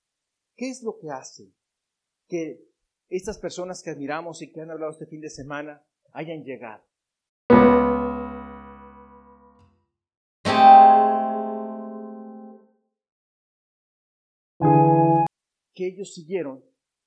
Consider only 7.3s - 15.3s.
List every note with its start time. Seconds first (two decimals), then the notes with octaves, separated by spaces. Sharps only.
7.50 C#2 B3
10.45 G#3 A3 C4 G4 G#4
14.61 D3 E3 G#4 G#5